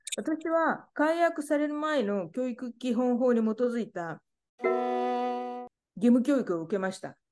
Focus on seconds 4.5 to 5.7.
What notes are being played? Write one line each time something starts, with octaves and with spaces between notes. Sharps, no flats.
B3 F#4 A#4 E5